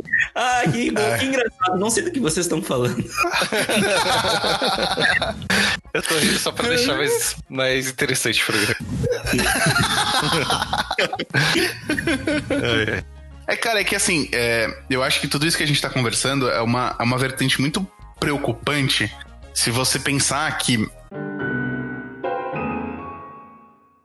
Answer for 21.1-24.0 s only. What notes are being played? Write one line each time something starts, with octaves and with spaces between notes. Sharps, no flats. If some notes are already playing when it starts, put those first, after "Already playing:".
D3 G3
C2 B2 D3 F#6
F#4 B4 C5 F5 G5
F#1 E2 A3 D#6 D#7 E7
C#6